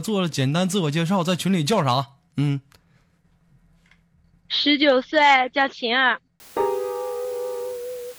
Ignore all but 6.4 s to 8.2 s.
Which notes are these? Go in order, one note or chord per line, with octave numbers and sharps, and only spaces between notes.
G4 G#4 B4 A#5